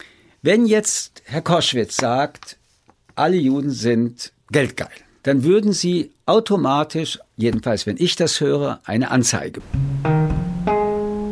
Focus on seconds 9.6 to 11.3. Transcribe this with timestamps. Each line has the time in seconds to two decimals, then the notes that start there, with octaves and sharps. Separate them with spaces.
9.73 C#3
10.05 D#3
10.30 D#3
10.36 F3
10.67 G#3